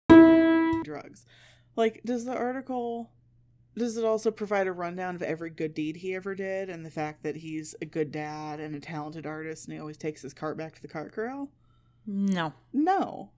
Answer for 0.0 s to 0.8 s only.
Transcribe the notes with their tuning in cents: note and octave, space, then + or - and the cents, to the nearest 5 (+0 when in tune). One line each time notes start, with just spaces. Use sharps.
E4 -20